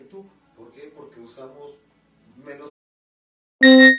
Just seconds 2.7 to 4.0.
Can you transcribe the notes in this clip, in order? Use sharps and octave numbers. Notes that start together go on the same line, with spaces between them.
C4 A#6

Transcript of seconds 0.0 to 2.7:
tú. ¿Por qué? Porque usamos menos